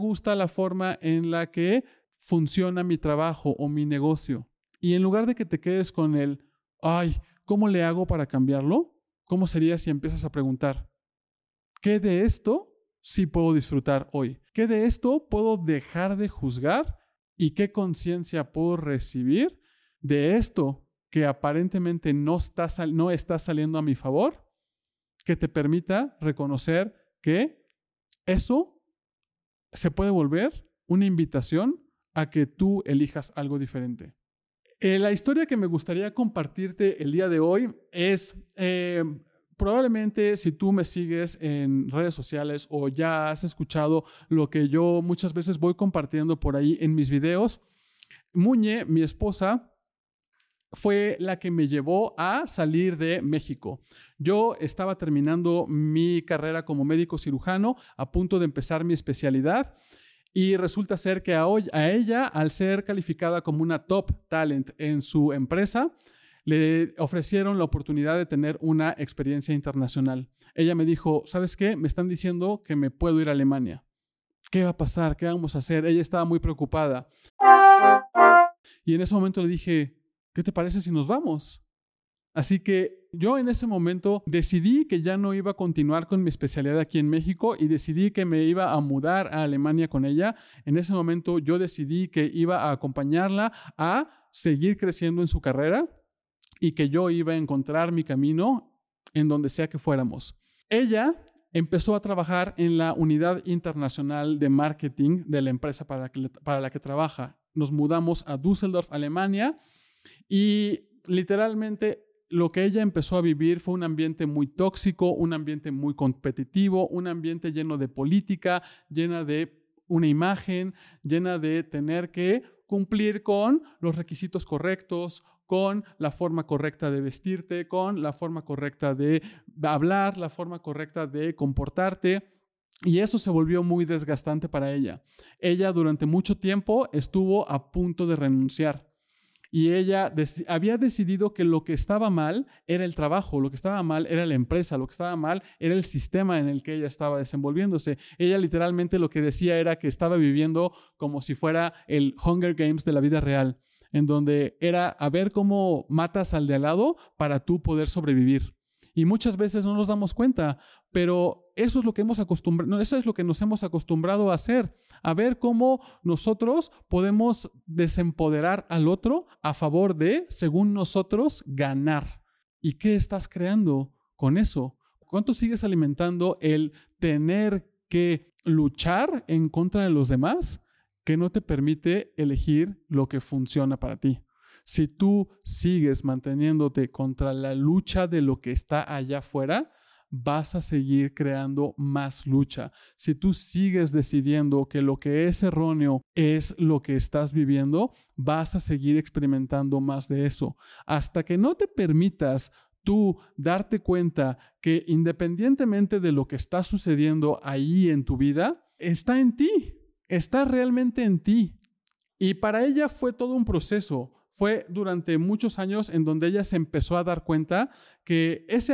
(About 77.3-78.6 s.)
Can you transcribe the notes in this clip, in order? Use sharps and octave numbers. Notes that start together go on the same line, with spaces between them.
C4 F4 G4 G5
G#3 C4 G4
A#3 D#4 F4 G4 F5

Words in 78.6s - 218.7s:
Y en ese momento le dije, ¿qué te parece si nos vamos? Así que yo en ese momento decidí que ya no iba a continuar con mi especialidad aquí en México y decidí que me iba a mudar a Alemania con ella. En ese momento yo decidí que iba a acompañarla a seguir creciendo en su carrera y que yo iba a encontrar mi camino en donde sea que fuéramos. Ella empezó a trabajar en la unidad internacional de marketing de la empresa para, para la que trabaja. Nos mudamos a Düsseldorf, Alemania y literalmente lo que ella empezó a vivir fue un ambiente muy tóxico, un ambiente muy competitivo, un ambiente lleno de política, llena de una imagen, llena de tener que cumplir con los requisitos correctos, con la forma correcta de vestirte, con la forma correcta de hablar, la forma correcta de comportarte. Y eso se volvió muy desgastante para ella. Ella durante mucho tiempo estuvo a punto de renunciar y ella había decidido que lo que estaba mal era el trabajo, lo que estaba mal era la empresa, lo que estaba mal era el sistema en el que ella estaba desenvolviéndose. Ella literalmente lo que decía era que estaba viviendo como si fuera el Hunger Games de la vida real, en donde era a ver cómo matas al de al lado para tú poder sobrevivir. Y muchas veces no nos damos cuenta, pero eso es lo que hemos acostumbrado, eso es lo que nos hemos acostumbrado a hacer, a ver cómo nosotros podemos desempoderar al otro a favor de, según nosotros, ganar. ¿Y qué estás creando con eso? ¿Cuánto sigues alimentando el tener que luchar en contra de los demás que no te permite elegir lo que funciona para ti? Si tú sigues manteniéndote contra la lucha de lo que está allá afuera, vas a seguir creando más lucha. Si tú sigues decidiendo que lo que es erróneo es lo que estás viviendo, vas a seguir experimentando más de eso. Hasta que no te permitas tú darte cuenta que independientemente de lo que está sucediendo ahí en tu vida, está en ti, está realmente en ti. Y para ella fue todo un proceso fue durante muchos años en donde ella se empezó a dar cuenta que ese